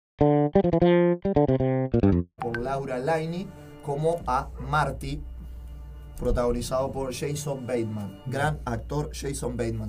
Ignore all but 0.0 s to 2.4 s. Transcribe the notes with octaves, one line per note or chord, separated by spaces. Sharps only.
D3
G3
F3
E3
F3
G3
D3
C3
C3
A#2
G2
F2